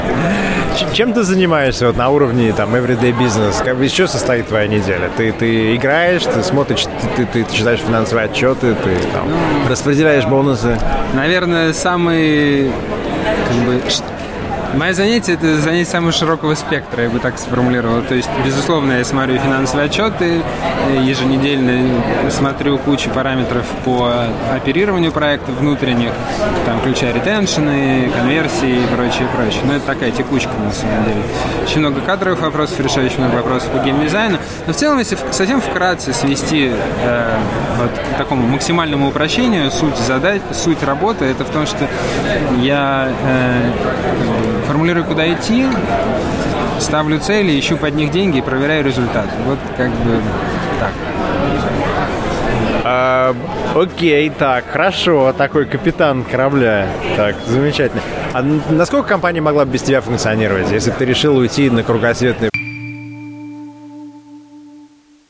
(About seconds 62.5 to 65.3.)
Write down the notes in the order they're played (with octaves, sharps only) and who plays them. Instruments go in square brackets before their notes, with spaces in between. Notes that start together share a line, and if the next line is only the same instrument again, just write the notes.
[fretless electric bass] A#2 C#4 [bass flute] D4 [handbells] D7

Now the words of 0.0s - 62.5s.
Чем ты занимаешься вот на уровне там everyday business? Как, из чего состоит твоя неделя? Ты, ты играешь, ты смотришь, ты, ты, ты читаешь финансовые отчеты, ты там, ну, распределяешь бонусы? Наверное, самый как бы, Мое занятие– это занятие самого широкого спектра, я бы так сформулировал. То есть, безусловно, я смотрю финансовые отчеты, еженедельно смотрю кучу параметров по оперированию проектов внутренних, там, включая ретеншены, конверсии и прочее, прочее. Но это такая текучка, на самом деле. Очень много кадровых вопросов, решаю очень много вопросов по геймдизайну. Но в целом, если совсем вкратце свести э, вот, к такому максимальному упрощению, суть задач, суть работы, это в том, что я э, формулирую, куда идти, ставлю цели, ищу под них деньги и проверяю результат. Вот как бы так. А, окей, так, хорошо, такой капитан корабля. Так, замечательно. А насколько компания могла бы без тебя функционировать, если бы ты решил уйти на кругосветное